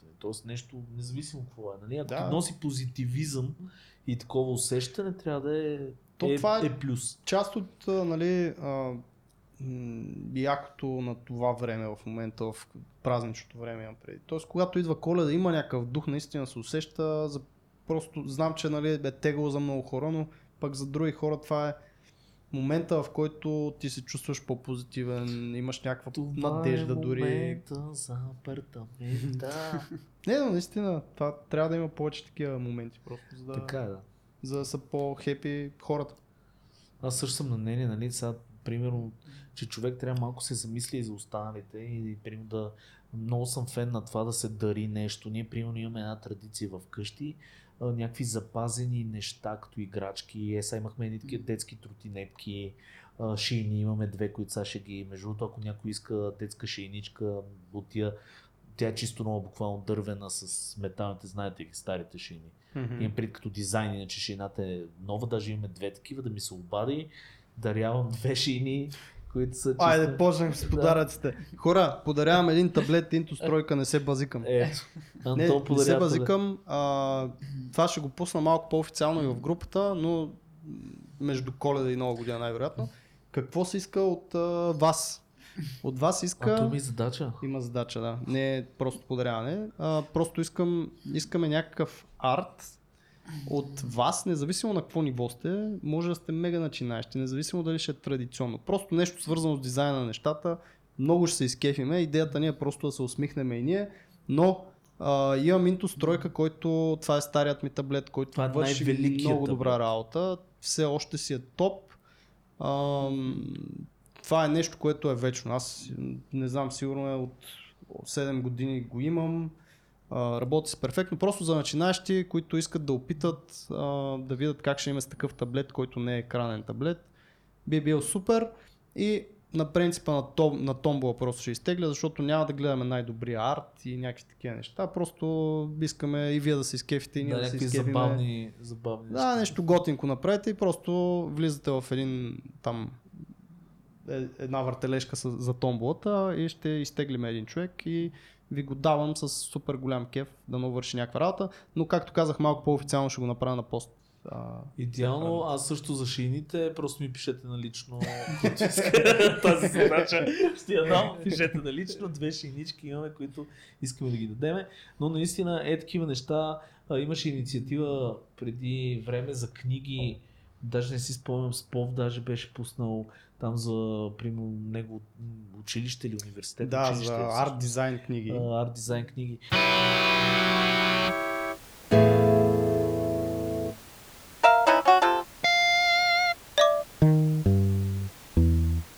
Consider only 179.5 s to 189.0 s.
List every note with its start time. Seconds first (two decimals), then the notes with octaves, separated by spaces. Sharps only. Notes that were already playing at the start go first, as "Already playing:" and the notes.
179.53 F#3 E4 G4 B4 C#5
181.91 E2 A2 A3 G#4 F5
184.43 A#4 E5 F5
184.67 E3 C#4 D#4 E4
184.85 C#4 F#4
185.02 C3 F4 A4
185.44 F5
186.58 D5 E5 D6
187.02 D#3
187.46 G2
188.37 E2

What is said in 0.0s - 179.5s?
ни. Тоест нещо, независимо какво е. Нали? Ако Да. ти носи позитивизъм и такова усещане, трябва да е То е, това е, е плюс. част от, а, нали, а, якото на това време в момента, в празничното време имам преди. Тоест, когато идва коледа, има някакъв дух, наистина се усеща, за, просто знам, че нали, е тегло за много хора, но пък за други хора това е момента, в който ти се чувстваш по-позитивен, имаш някаква надежда дори. за апартамента. Не, но наистина, това трябва да има повече такива моменти, просто за да, така е, да. за да са по-хепи хората. Аз също съм на мнение, нали, сега, примерно, че човек трябва малко се замисли и за останалите и, примерно, да... Много съм фен на това да се дари нещо. Ние, примерно, имаме една традиция в къщи, някакви запазени неща, като играчки. Е, сега имахме едни такива детски тротинетки, а, шийни, имаме две, които сега ще ги... Между другото, ако някой иска детска шейничка от тия, тя е чисто нова, буквално дървена с металните, знаете ги, старите шийни. Имам пред като дизайн, иначе шината е нова, даже имаме две такива, да ми се обади. Дарявам две шини, които са чисто... Айде, почнем с подаръците. Хора, подарявам един таблет Интус тройка, не се базикам. Ето, Не, не се базикам. А, това ще го пусна малко по-официално и в групата, но между коледа и нова година най-вероятно. Какво се иска от а, вас? От вас А иска... то ми е задача. Има задача, да. Не е просто подаряване. А, просто искам, искаме някакъв арт от вас, независимо на какво ниво сте, може да сте мега начинаещи, независимо дали ще е традиционно. Просто нещо свързано с дизайна на нещата, много ще се изкефиме. Идеята ни е просто да се усмихнем и ние, но а, имам Intus тройка, който това е старият ми таблет, който Това е върши много добра таблет. работа. Все още си е топ. Ам, това е нещо, което е вечно. Аз не знам, сигурно е от 7 години го имам. А, работи се перфектно. Просто за начинаещи, които искат да опитат а, да видят как ще има с такъв таблет, който не е екранен таблет, би бил супер. И на принципа на, том, на томбола просто ще изтегля, защото няма да гледаме най-добрия арт и някакви такива неща. Просто искаме и вие да се изкефите и ние Да, да, се изкефиме. забавни, забавни Да, неща. нещо готинко направете и просто влизате в един там е- една въртележка с, за томболата и ще изтеглим един човек и ви го давам с супер голям кеф да му върши някаква работа, но както казах малко по-официално ще го направя на пост. А, Идеално, аз също за шините, просто ми пишете на лично тази задача. Ще я дам, пишете на лично, две шинички имаме, които искаме да ги дадеме. Но наистина е такива неща. Имаше инициатива преди време за книги, даже не си спомням, Спов даже беше пуснал там за, примерно, него училище или университет. да, училище, за арт дизайн книги. а, арт дизайн книги.